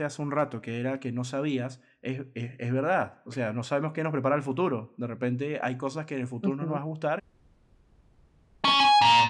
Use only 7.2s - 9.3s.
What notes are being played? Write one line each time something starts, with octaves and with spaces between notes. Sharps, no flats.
C#4
G#5
A#2